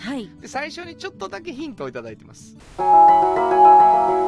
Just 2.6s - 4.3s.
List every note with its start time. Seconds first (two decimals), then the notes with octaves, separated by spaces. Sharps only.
2.79 F#3 G#5
2.93 E4
3.08 F#3 B5
3.22 F#3
3.36 A#3 B5
3.51 F#3 G#5
3.64 E4 G#5
3.79 F#3 B5
3.93 A#3
4.08 F#3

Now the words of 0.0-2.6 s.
はい。で、最初にちょっとだけヒントをいただいてます。